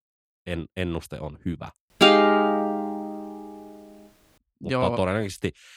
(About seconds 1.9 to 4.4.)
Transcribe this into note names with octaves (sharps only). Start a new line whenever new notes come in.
G#3 D#4 G4 F5